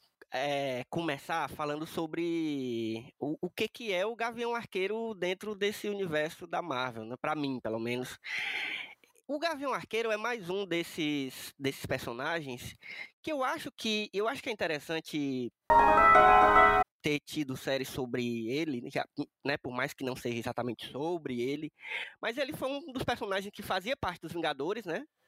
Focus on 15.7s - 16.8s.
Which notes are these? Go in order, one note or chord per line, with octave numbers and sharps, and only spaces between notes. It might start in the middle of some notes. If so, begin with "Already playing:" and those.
Already playing: G#3 C#4 A#5
G#5
D#4
E5
G#3 F#5
G#5
D#4 F#5
E5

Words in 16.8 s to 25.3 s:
ter tido série sobre ele, né, por mais que não seja exatamente sobre ele, mas ele foi um dos personagens que fazia parte dos Vingadores, né?